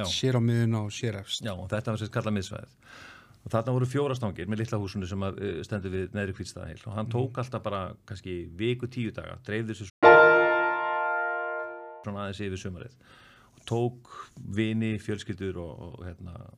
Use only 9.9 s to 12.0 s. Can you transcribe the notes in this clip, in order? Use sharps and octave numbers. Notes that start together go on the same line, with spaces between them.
F4 A#4 D#5 A5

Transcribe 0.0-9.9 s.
Já. sér á miðun og sér efst. Já, og þetta var sérst kallað miðsvæðið. Og þarna voru fjóra stangir með litla húsinu sem uh, stendur við neðri kvítstaðahil og hann tók alltaf bara kannski viku tíu daga, dreifður sér